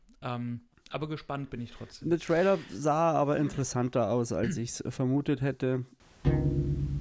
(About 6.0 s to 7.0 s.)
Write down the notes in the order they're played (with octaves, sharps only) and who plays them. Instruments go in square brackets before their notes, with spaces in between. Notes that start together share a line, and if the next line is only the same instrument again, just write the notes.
[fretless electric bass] G1 C#2 D#3